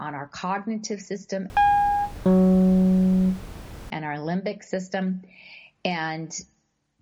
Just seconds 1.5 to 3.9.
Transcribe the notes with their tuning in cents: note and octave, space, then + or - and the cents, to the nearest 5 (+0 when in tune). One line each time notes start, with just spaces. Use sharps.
G#5 -30
F#3 +10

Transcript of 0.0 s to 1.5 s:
on our cognitive system